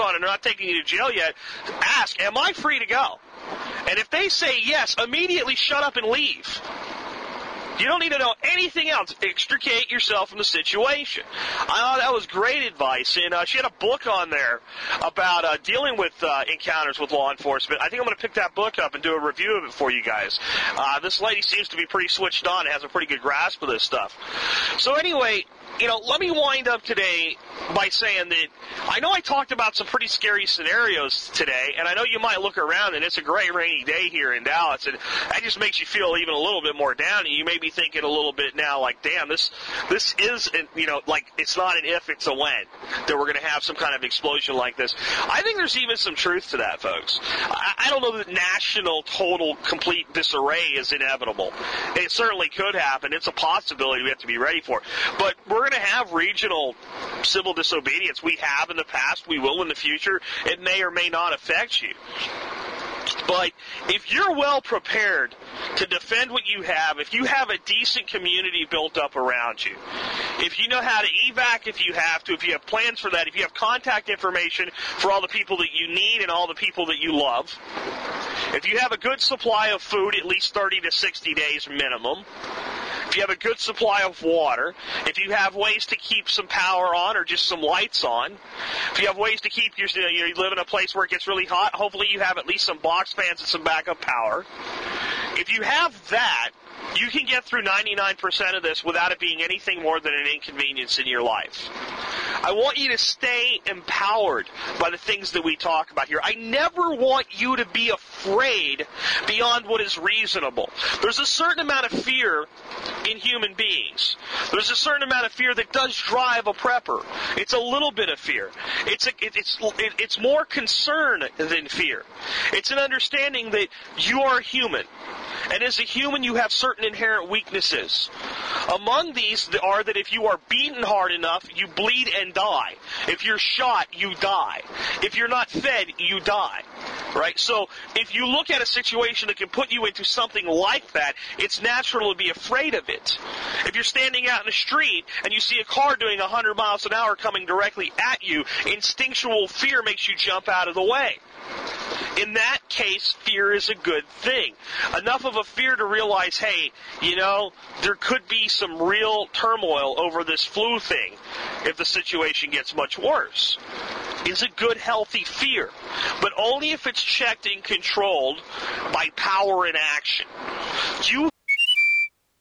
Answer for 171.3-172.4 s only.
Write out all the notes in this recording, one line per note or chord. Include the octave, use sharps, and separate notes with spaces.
C#7
F7
F#7
D7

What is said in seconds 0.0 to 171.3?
on and they're not taking you to jail yet, ask, am I free to go? And if they say yes, immediately shut up and leave. You don't need to know anything else. Extricate yourself from the situation. I thought that was great advice, and uh, she had a book on there about uh, dealing with uh, encounters with law enforcement. I think I'm going to pick that book up and do a review of it for you guys. Uh, this lady seems to be pretty switched on has a pretty good grasp of this stuff. So anyway, you know, let me wind up today by saying that I know I talked about some pretty scary scenarios today, and I know you might look around and it's a great rainy day here in Dallas, and that just makes you feel even a little bit more down, and you may be thinking a little bit now, like, damn, this this is, you know, like it's not an if, it's a when that we're going to have some kind of explosion like this. I think there's even some truth to that, folks. I, I don't know that national, total, complete disarray is inevitable. It certainly could happen. It's a possibility we have to be ready for, but we're going to have regional civil disobedience. We have in the past. We will in the future. It may or may not affect you. But if you're well prepared to defend what you have, if you have a decent community built up around you, if you know how to evac if you have to, if you have plans for that, if you have contact information for all the people that you need and all the people that you love, if you have a good supply of food, at least 30 to 60 days minimum, if you have a good supply of water, if you have ways to keep some power on or just some lights on, if you have ways to keep your, you, live in a place where it gets really hot, hopefully you have at least some box fans and some backup power. If you have that, You can get through 99% of this without it being anything more than an inconvenience in your life. I want you to stay empowered by the things that we talk about here. I never want you to be afraid beyond what is reasonable. There's a certain amount of fear in human beings. There's a certain amount of fear that does drive a prepper. It's a little bit of fear. It's a, it, it's it, it's more concern than fear. It's an understanding that you are human, and as a human, you have certain inherent weaknesses. Among these are that if you are beaten hard enough, you bleed and die. If you're shot, you die. If you're not fed, you die. Right? So, if you look at a situation that can put you into something like that, it's natural to be afraid of it. If you're standing out in the street and you see a car doing 100 miles an hour coming directly at you, instinctual fear makes you jump out of the way. In that case, fear is a good thing. Enough of a fear to realize, hey, you know, there could be some real turmoil over this flu thing if the situation gets much worse. Is a good, healthy fear. But only if it's checked and controlled by power and action. You